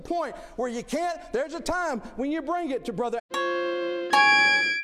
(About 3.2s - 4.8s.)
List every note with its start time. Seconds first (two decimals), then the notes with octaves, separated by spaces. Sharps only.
3.34 F4 C5 C#5
4.13 C#5 G#5 G#6 D7